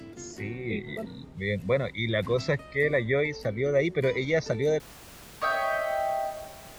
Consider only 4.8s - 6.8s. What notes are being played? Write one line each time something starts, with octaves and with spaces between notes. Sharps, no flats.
C#5 D#5 E5 G5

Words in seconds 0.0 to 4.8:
Sí, bien. Bueno, y la cosa es que la Joy salió de ahí, pero ella salió de